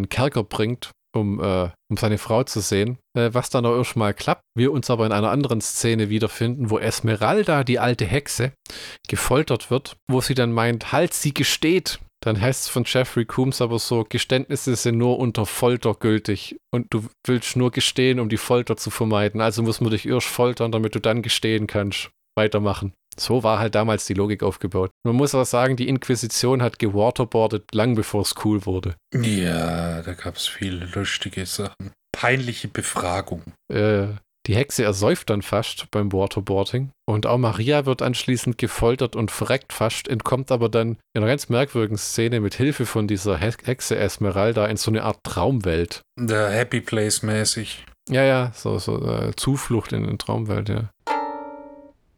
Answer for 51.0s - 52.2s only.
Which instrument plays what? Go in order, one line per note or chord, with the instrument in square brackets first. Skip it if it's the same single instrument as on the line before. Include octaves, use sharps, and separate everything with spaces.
[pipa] C#4 D4 A4 A#4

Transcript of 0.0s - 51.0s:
den Kerker bringt, um, äh, um seine Frau zu sehen. Äh, was dann auch erstmal klappt. Wir uns aber in einer anderen Szene wiederfinden, wo Esmeralda, die alte Hexe, gefoltert wird, wo sie dann meint, halt, sie gesteht. Dann heißt es von Jeffrey Coombs aber so, Geständnisse sind nur unter Folter gültig und du willst nur gestehen, um die Folter zu vermeiden. Also muss man dich erst foltern, damit du dann gestehen kannst. Weitermachen. So war halt damals die Logik aufgebaut. Man muss aber sagen, die Inquisition hat gewaterboardet, lang bevor es cool wurde. Ja, da gab es viele lustige Sachen. Peinliche Befragung. Äh, die Hexe ersäuft dann fast beim Waterboarding und auch Maria wird anschließend gefoltert und verreckt fast, entkommt aber dann in einer ganz merkwürdigen Szene mit Hilfe von dieser He Hexe Esmeralda in so eine Art Traumwelt. Der Happy Place mäßig. Ja, ja, so, so äh, Zuflucht in eine Traumwelt, ja.